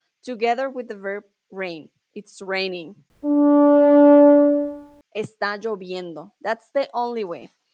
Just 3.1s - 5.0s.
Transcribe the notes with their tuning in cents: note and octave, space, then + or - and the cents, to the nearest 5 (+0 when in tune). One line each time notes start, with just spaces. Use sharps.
D4 -25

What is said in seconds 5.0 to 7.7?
Está lloviendo. That's the only way.